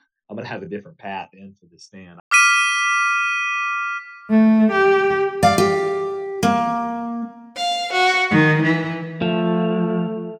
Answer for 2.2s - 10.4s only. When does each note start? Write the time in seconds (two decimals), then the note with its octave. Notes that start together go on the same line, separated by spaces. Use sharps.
2.31 D6 F6 B6 D#7
4.30 A3
4.71 G4
5.43 D5 F5
5.58 G4
6.43 A#3
7.56 F5
7.92 F#4
8.31 D#3
8.62 E3
9.22 F3 A3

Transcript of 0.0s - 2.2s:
i'm going to have a different path into the stand.